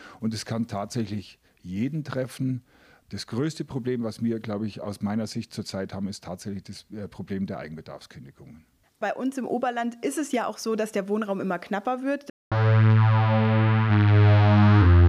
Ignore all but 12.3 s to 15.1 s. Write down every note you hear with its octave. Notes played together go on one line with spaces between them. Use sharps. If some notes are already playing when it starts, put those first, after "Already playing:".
A2
G#2
F2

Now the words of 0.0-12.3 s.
und es kann tatsächlich jeden treffen. Das größte Problem, was wir, glaube ich, aus meiner Sicht zurzeit haben, ist tatsächlich das äh, Problem der Eigenbedarfskündigungen. Bei uns im Oberland ist es ja auch so, dass der Wohnraum immer knapper wird.